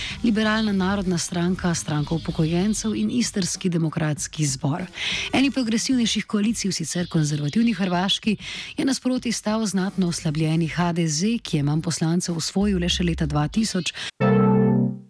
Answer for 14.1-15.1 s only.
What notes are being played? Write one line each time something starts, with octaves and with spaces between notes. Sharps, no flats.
C3 G3 A#3 A4